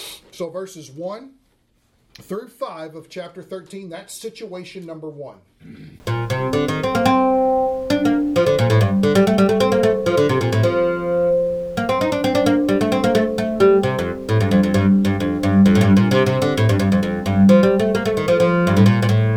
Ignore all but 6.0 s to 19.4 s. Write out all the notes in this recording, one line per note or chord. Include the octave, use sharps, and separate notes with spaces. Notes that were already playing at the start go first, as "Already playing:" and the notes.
A#2
C3
D3
D#3
C4
A#3
C4
D4
A#3
F3
D3
A#2
A2
G2
D3
G3
A3
G3
A3
C4
A#3
A3
F3
D3
C3
A#2
A2
F3
A#3
C4
D#4
D4
C4
D4
A#3
G3
A3
C4
A#3
A3
A3
G3
C3
F2
A2
G2
F2
F2
G2
G2
F2
G2
F2
A2
G2
A#2
C3
C3
D3
A2
G2
G2
F2
F2
G2
F3
G3
A3
A#3
A3
D#3
F3
F3
G2
A2
A#2
A#2
A2